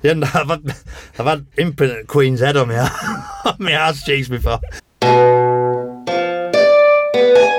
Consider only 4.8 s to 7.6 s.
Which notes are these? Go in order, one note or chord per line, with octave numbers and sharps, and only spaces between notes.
B2
F3
D5
B3
G#5